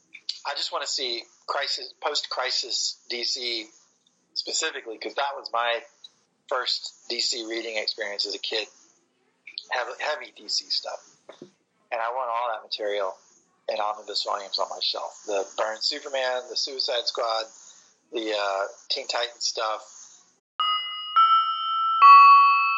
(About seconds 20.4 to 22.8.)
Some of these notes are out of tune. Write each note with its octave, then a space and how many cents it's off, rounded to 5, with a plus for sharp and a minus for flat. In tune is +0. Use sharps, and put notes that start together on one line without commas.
D#6 +15
E6 +15
C#6 +20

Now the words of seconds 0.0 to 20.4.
I just want to see crisis post crisis DC specifically because that was my first DC reading experience as a kid, heavy, heavy DC stuff, and I want all that material in omnibus volumes on my shelf. The Byrne Superman, the Suicide Squad, the uh, Teen Titans stuff,